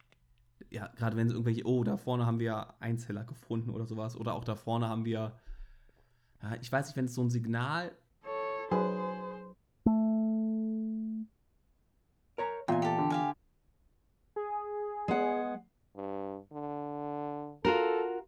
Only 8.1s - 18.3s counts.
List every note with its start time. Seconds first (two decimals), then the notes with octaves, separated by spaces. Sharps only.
8.25 A4 C#5
8.71 F#3 D#4 G#4 B4 C5
9.86 A3
12.38 A#4 C#5 A#5
12.68 A#2 E3 B3 F4 G5 G#5
12.82 G4 A4
12.98 D3
13.10 G4 F5 G#5
14.36 G#4
15.08 G#3 B3 F#5
15.96 G2
16.53 D3
17.65 F4 F#4 A4 A#4